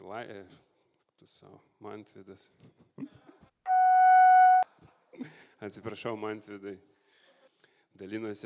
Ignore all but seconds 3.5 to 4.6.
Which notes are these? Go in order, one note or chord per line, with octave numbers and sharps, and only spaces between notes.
F#5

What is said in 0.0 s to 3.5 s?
Laja, tu savo, Mantvidas.